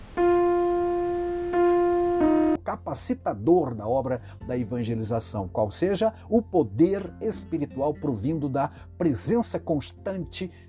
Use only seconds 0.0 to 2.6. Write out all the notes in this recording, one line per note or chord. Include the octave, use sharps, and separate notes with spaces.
F4
F4
D#4